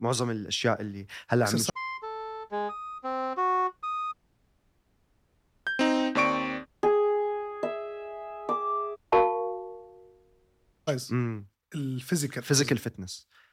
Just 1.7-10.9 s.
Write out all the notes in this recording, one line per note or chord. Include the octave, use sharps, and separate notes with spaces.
C6
A4
G#3
D#6
C4
F#4
D#6
G6
C4 D#4
D#2 C4 D5 C#6 D7
G#4
E5
D6
F#4 A#4 F5 A5 C#6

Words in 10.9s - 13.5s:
عم. ال physical physical fitness